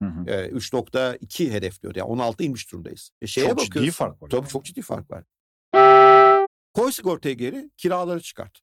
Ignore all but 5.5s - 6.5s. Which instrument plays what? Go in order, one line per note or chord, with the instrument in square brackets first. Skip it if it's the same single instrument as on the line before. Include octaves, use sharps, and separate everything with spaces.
[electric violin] G4 [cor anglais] E5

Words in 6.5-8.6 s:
Koy sigortaya geri kiraları çıkart.